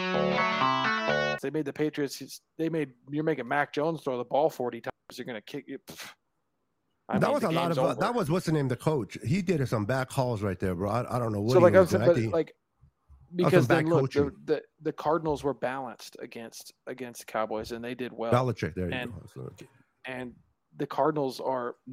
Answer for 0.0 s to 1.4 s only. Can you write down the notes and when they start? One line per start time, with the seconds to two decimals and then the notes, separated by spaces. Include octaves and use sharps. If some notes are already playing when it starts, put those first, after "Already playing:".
Already playing: F#3
0.14 D2
0.31 B3
0.37 F#3 A3
0.52 D4
0.61 C3 E4
0.84 A3 F#4
0.97 E4
1.08 D2 F#4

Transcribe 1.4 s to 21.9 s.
They made the Patriots. They made you're making Mac Jones throw the ball forty times. You're going to kick it. I that mean, was a lot of. Uh, that was what's the name? The coach. He did some back hauls right there, bro. I, I don't know what. so he like I was was doing. But like because then look the, the the Cardinals were balanced against against the Cowboys and they did well Belichick. There you and- go. And the Cardinals are